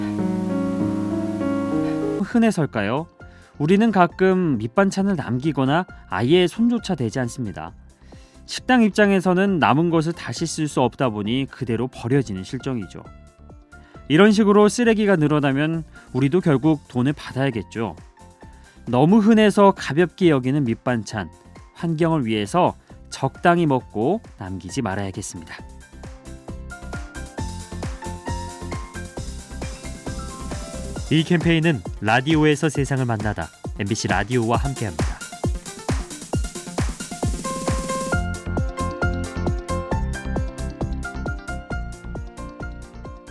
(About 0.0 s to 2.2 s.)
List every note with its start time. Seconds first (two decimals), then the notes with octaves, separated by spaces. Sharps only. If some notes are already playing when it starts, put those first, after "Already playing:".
Already playing: G#2
0.19 F#3
0.50 C#4
0.80 G#2
1.11 E4
1.41 C#4
1.71 D#3
2.02 G#4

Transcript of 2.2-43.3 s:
흔해설까요? 우리는 가끔 밑반찬을 남기거나 아예 손조차 대지 않습니다. 식당 입장에서는 남은 것을 다시 쓸수 없다 보니 그대로 버려지는 실정이죠. 이런 식으로 쓰레기가 늘어나면 우리도 결국 돈을 받아야겠죠. 너무 흔해서 가볍게 여기는 밑반찬, 환경을 위해서 적당히 먹고 남기지 말아야겠습니다. 이 캠페인은 라디오에서 세상을 만나다 MBC 라디오와 함께합니다.